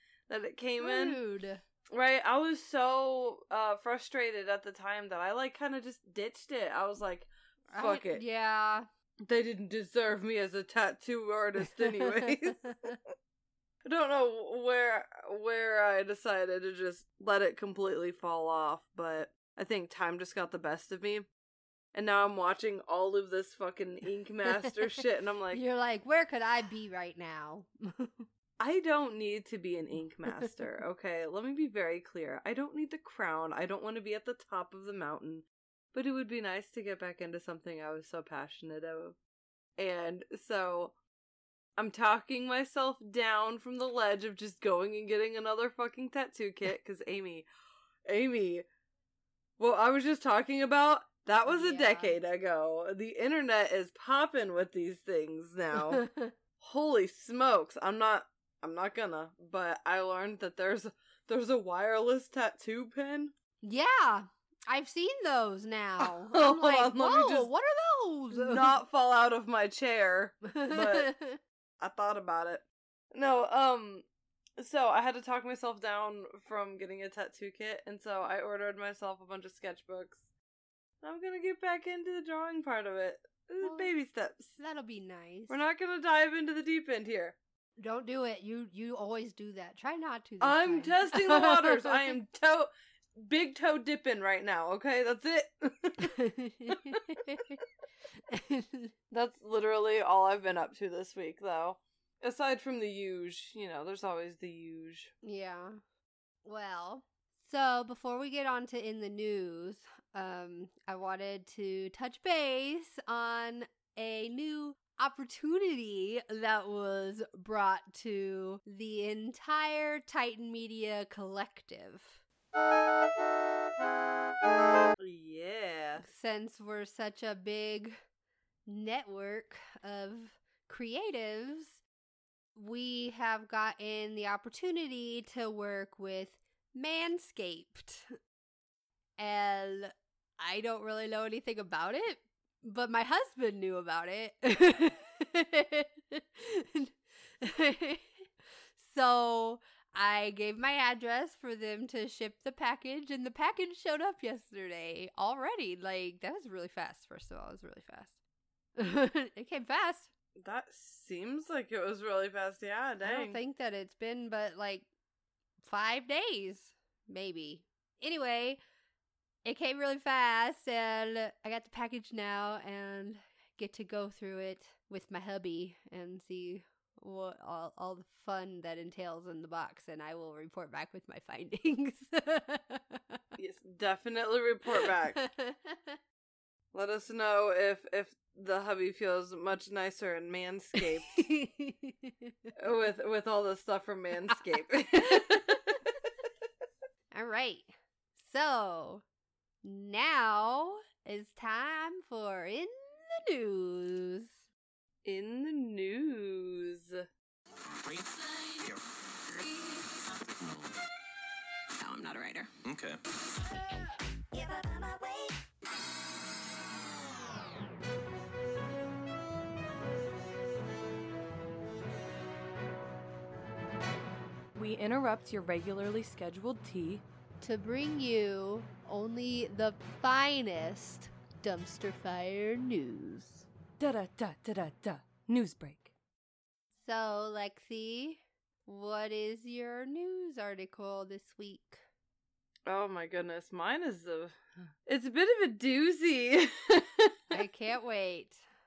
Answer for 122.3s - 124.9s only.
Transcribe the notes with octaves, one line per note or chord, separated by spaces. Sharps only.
D#4 A4 F#5
G#5
F#5
E5
D#4 F#4 A4
C4 E4 G#4 F#5
A3 D#4 G#4 G#5
A4
C5